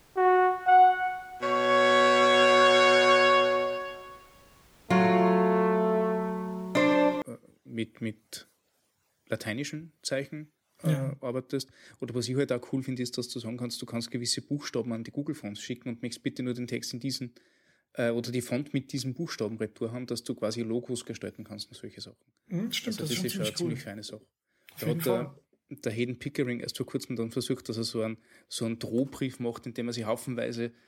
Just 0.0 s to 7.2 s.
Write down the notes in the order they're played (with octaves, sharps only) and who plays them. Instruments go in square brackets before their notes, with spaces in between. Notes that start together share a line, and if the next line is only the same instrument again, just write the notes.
[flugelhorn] F#4
F#5
[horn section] B2 C#5
[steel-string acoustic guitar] F#3 [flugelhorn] A3 [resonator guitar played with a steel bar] F4
[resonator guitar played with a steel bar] D4 C5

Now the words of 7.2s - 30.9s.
äh, mit, mit lateinischen Zeichen ja. äh, arbeitest. Oder was ich halt auch cool finde, ist, dass du sagen kannst, du kannst gewisse Buchstaben an die Google-Fonts schicken und möchtest bitte nur den Text in diesen äh, oder die Font mit diesem Buchstaben retour haben, dass du quasi Logos gestalten kannst und solche Sachen. Mhm, stimmt, also das, das ist schon eine ziemlich cool. feine Sache. Da hat der, der Hayden Pickering erst vor kurzem dann versucht, dass er so einen, so einen Drohbrief macht, indem er sich haufenweise